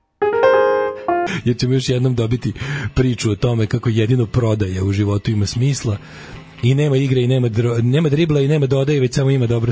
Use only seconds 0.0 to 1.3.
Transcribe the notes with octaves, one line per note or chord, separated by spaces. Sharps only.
G#4
A#4
C5
G#4
F4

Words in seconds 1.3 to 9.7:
jer ćemo još jednom dobiti priču o tome kako jedino prodaja u životu ima smisla i nema igre i nema, dro, nema dribla i nema dodaje, već samo ima dobro